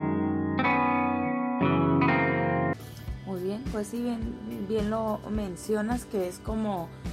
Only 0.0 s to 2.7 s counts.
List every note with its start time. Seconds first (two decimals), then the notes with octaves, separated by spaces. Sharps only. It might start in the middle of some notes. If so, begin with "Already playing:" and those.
Already playing: F#2 D#3 G#3
0.59 C4
0.64 B3 C#4
1.61 F#2 C#3 E3
2.01 B3
2.08 A#3 C4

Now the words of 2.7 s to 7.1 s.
Muy bien, pues sí, bien, bien lo mencionas que es como